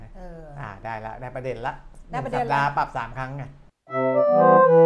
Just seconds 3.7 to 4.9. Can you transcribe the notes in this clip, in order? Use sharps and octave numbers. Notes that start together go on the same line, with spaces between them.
C3 E5
D5
E3 G3 B3
C5
E3 B4